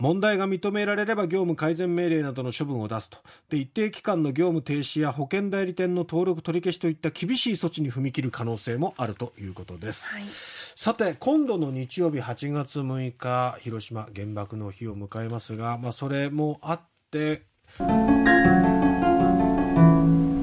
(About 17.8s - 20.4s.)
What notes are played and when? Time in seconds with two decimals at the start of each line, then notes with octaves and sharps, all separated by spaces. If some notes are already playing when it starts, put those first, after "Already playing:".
Already playing: F#3 C#4 F4
17.89 A3
18.08 C#4
18.26 F4 G#6 A#6
18.44 F#3
18.63 A3
18.82 C#4
19.02 F4
19.20 F#3
19.39 A3
19.58 C#4
19.76 E3